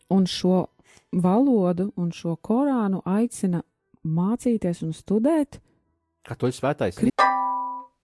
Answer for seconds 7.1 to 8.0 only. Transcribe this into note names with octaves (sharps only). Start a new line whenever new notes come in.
C4 D5 B5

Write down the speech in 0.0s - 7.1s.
Un šo valodu un šo korānu aicina mācīties un studēt. Katoļu svētais Kri...